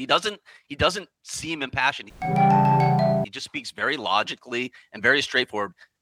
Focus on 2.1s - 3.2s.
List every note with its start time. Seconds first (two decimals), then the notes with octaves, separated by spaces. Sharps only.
2.22 C#3 E3 G3 F#5
2.36 G5
2.50 A5
2.65 A5
2.80 F#5
2.99 E5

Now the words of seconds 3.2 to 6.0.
He just speaks very logically and very straightforward